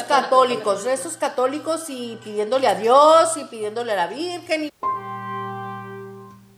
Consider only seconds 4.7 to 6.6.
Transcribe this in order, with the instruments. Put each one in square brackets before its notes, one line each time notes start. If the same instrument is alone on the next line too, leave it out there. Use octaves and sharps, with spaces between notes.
[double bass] A#2 G3 [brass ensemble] G4 [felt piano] C6